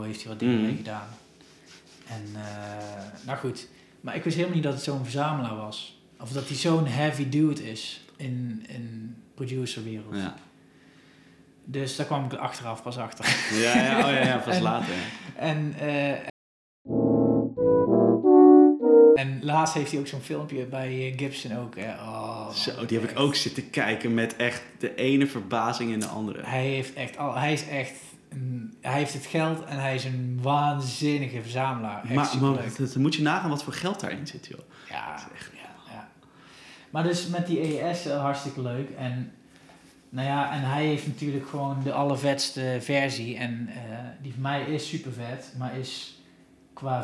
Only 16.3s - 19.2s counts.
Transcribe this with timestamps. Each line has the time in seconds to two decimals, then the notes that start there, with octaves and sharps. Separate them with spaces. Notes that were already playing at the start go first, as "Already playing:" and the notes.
16.88 E2 A#2 D#3 A3 C4 C#4
17.58 A1 G2 B4
17.86 A#2 G3 B3 E4
18.25 D4 F#4
18.81 B3 C#4 D#4 A#4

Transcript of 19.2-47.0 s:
en laatst heeft hij ook zo'n filmpje bij eh, Gibson ook. Hè. Oh, Zo, die heb ik ook zitten kijken met echt de ene verbazing in de andere. Hij heeft echt al, hij is echt, een, hij heeft het geld en hij is een waanzinnige verzamelaar. Echt Maar, maar dat- dan moet je nagaan wat voor geld daarin zit, joh. ja, Dat is echt- ja, ja. Maar dus met die ES eh, hartstikke leuk. En, nou ja, en hij heeft natuurlijk gewoon de allervetste versie. En eh, die van mij is super vet, maar is qua